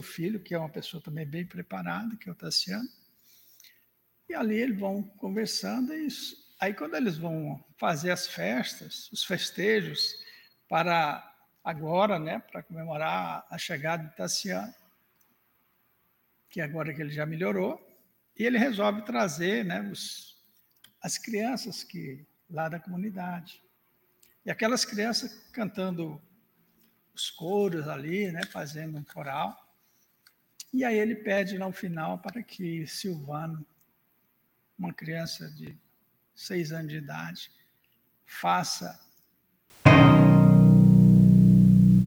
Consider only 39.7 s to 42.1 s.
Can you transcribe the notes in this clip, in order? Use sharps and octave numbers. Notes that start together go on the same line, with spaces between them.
B1 D#3 C#4 D#5 C6